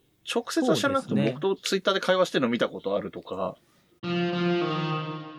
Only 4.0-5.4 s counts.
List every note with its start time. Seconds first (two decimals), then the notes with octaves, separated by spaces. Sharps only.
4.04 F3
4.33 F3
4.61 D#3